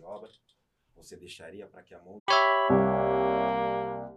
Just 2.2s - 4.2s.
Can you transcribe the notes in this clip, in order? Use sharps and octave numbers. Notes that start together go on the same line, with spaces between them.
G4 C#5 E5 B5
C2 A#3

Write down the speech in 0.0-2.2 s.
obra? Você deixaria para que a mão